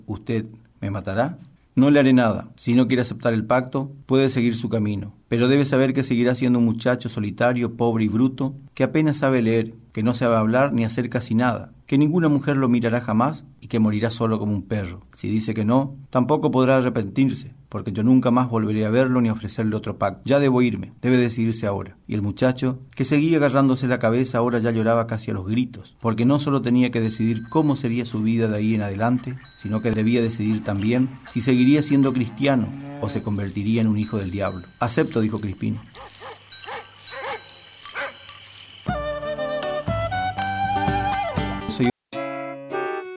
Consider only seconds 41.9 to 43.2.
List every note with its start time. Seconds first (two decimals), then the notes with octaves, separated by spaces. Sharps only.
42.13 C#3 C#4 E4 F5
42.70 D#4 F#4 G4 A4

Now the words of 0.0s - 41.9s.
usted ¿Me matará? No le haré nada. Si no quiere aceptar el pacto, puede seguir su camino. Pero debe saber que seguirá siendo un muchacho solitario, pobre y bruto, que apenas sabe leer, que no sabe hablar ni hacer casi nada, que ninguna mujer lo mirará jamás y que morirá solo como un perro. Si dice que no, tampoco podrá arrepentirse, porque yo nunca más volveré a verlo ni a ofrecerle otro pacto. Ya debo irme, debe decidirse ahora. Y el muchacho, que seguía agarrándose la cabeza, ahora ya lloraba casi a los gritos, porque no solo tenía que decidir cómo sería su vida de ahí en adelante, sino que debía decidir también si seguiría siendo cristiano o se convertiría en un hijo del diablo. Acepto, dijo Crispín. Soy